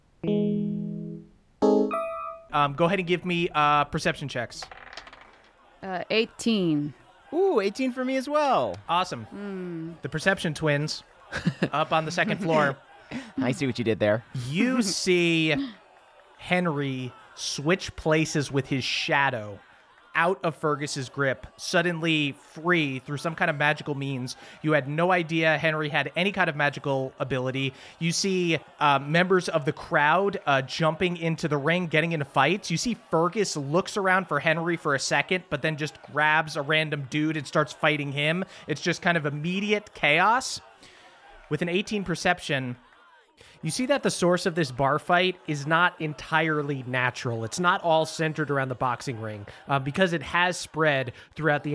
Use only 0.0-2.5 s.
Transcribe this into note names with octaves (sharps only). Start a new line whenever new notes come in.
E3 G#3
G#3 C4 D#4 G#4 A4 C#5
E5 D6 D#6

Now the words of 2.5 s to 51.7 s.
Um, go ahead and give me uh, perception checks. Uh, 18. Ooh, 18 for me as well. Awesome. The perception twins up on the second floor. I see what you did there. You see Henry switch places with his shadow out of Fergus's grip, suddenly free through some kind of magical means. You had no idea Henry had any kind of magical ability. You see uh, members of the crowd uh, jumping into the ring, getting into fights. You see Fergus looks around for Henry for a second, but then just grabs a random dude and starts fighting him. It's just kind of immediate chaos. With an 18 perception, you see that the source of this bar fight is not entirely natural. It's not all centered around the boxing ring uh, because it has spread throughout the